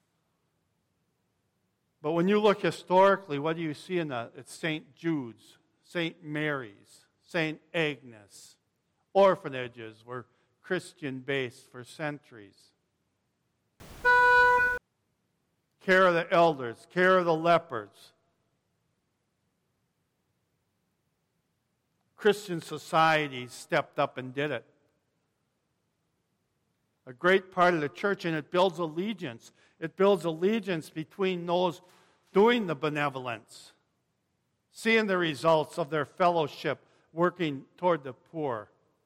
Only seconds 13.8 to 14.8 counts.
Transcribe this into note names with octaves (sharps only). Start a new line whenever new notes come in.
B4